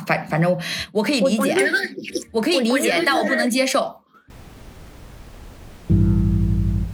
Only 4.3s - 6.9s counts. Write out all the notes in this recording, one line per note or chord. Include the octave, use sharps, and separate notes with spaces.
A1 G2 E3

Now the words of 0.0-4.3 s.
反反正我可以理解，我可以理解，但我不能接受。